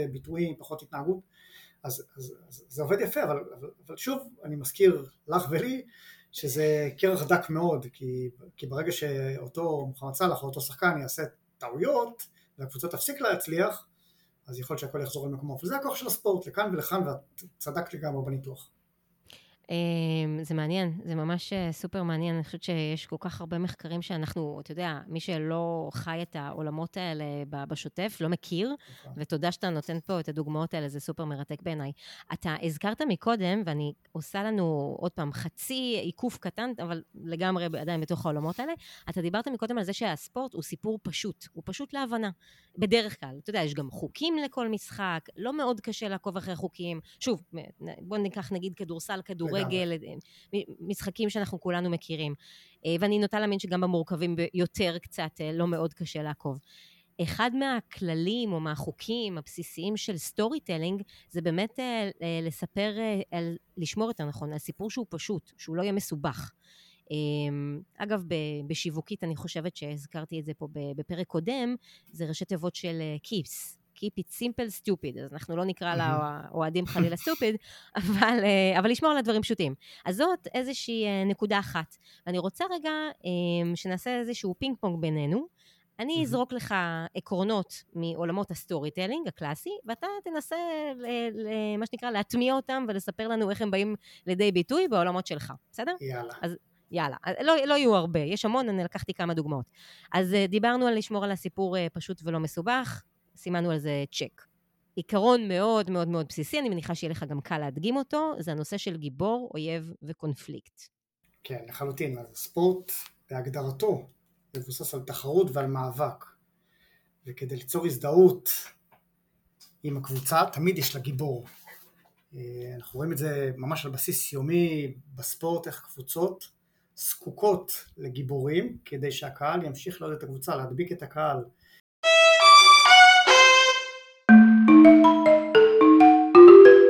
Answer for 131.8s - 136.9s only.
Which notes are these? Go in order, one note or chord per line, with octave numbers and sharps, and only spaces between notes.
E5
D6
F#5
C5
A3
D#4
E5
B5
D#5
A4
D#4
F#5
F4
G4
B4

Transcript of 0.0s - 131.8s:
אה, ביטויים, פחות התנהגות, אז, אז, אז זה עובד יפה, אבל, אבל, אבל שוב אני מזכיר לך ולי שזה קרח דק מאוד, כי, כי ברגע שאותו מוחמד סאלח או אותו שחקן יעשה טעויות והקבוצה תפסיק להצליח, אז יכול להיות שהכל יחזור למקומו. וזה הכוח של הספורט, לכאן ולכאן, ואת צדקת לגמרי בניתוח. אמ, זה מעניין, זה ממש אה, סופר מעניין. אני חושבת שיש כל כך הרבה מחקרים שאנחנו, אתה יודע, מי שלא חי את העולמות האלה בשוטף, לא מכיר, נכון. ותודה שאתה נותן פה את הדוגמאות האלה, זה סופר מרתק בעיניי. אתה הזכרת מקודם, ואני עושה לנו עוד פעם חצי עיקוף קטן, אבל לגמרי עדיין בתוך העולמות האלה, אתה דיברת מקודם על זה שהספורט הוא סיפור פשוט, הוא פשוט להבנה. בדרך כלל, אתה יודע, יש גם חוקים לכל משחק, לא מאוד קשה לעקוב אחרי חוקים. שוב, בוא ניקח נגיד כדורסל, כדור כדורגל, אה, משחקים שאנחנו כולנו מכירים. אה, ואני נוטה להאמין שגם במורכבים יותר קצת אה, לא מאוד קשה לעקוב. אחד מהכללים או מהחוקים הבסיסיים של storytelling זה באמת לספר, על, לשמור יותר נכון, על סיפור שהוא פשוט, שהוא לא יהיה מסובך. אגב, בשיווקית אני חושבת שהזכרתי את זה פה בפרק קודם, זה ראשי תיבות של KISS, Keep it simple stupid, אז אנחנו לא נקרא לאוהדים חלילה stupid, אבל, אה, אבל לשמור על הדברים פשוטים. אז זאת איזושהי אה, נקודה אחת. ואני רוצה רגע אה, שנעשה איזשהו פינג פונג בינינו. אני אזרוק לך עקרונות מעולמות ה storytelling הקלאסי, ואתה תנסה, מה שנקרא, להטמיע אותם ולספר לנו איך הם באים לידי ביטוי בעולמות שלך, בסדר? יאללה. אז יאללה, לא, לא יהיו הרבה, יש המון, אני לקחתי כמה דוגמאות. אז דיברנו על לשמור על הסיפור פשוט ולא מסובך, סימנו על זה צ'ק. עיקרון מאוד מאוד מאוד בסיסי, אני מניחה שיהיה לך גם קל להדגים אותו, זה הנושא של גיבור, אויב וקונפליקט. כן, לחלוטין. אז הספורט, בהגדרתו, מבוסס על תחרות ועל מאבק. וכדי ליצור הזדהות עם הקבוצה, תמיד יש לה גיבור. אה, אנחנו רואים את זה ממש על בסיס יומי בספורט, איך קבוצות זקוקות לגיבורים, כדי שהקהל ימשיך לעוד את הקבוצה, להדביק את הקהל.